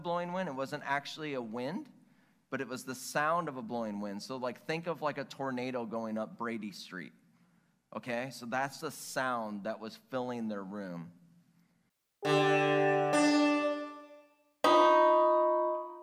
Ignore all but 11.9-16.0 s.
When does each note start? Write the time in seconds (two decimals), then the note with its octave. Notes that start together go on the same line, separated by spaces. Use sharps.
12.25 D3 G4
13.13 D4
14.64 D#4 F4 B5 C#6